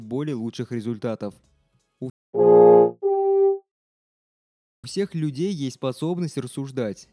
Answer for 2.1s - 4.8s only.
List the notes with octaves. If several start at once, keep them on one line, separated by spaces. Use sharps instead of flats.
A#2 F3 G#4
G4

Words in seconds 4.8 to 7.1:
всех людей есть способность рассуждать,